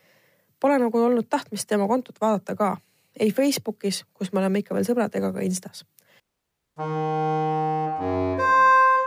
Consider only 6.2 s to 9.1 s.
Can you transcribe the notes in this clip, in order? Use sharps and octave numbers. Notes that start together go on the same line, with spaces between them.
D#3
F#2
C5